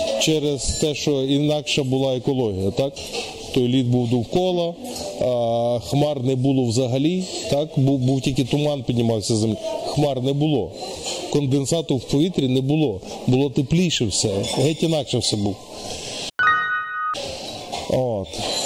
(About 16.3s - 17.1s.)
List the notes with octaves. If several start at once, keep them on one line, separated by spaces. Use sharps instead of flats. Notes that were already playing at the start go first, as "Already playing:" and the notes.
D#6 F#6 A#6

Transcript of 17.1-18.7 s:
От.